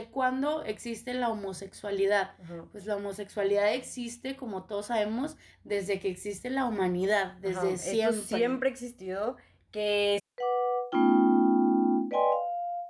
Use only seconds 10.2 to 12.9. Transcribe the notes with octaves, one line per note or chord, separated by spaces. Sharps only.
B4 F#5 D6
A3 B3 C#4 D#4 F4 G5
B4 D5 D#5 G5 G#5 C6
F5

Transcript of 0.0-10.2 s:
cuándo existe la homosexualidad. Ajá. Pues la homosexualidad existe, como todos sabemos, desde que existe la humanidad, desde Ajá, esto siempre. siempre ha existido. Que